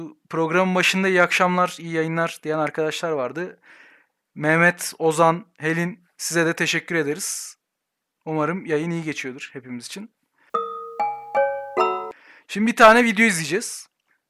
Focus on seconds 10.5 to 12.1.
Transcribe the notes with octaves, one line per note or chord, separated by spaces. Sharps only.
A#4 D#6
G#5
C#5 G#5
F#4 A4 F#5 A#5 B5 E6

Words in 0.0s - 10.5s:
programın başında iyi akşamlar, iyi yayınlar diyen arkadaşlar vardı. Mehmet, Ozan, Helin size de teşekkür ederiz. Umarım yayın iyi geçiyordur hepimiz için.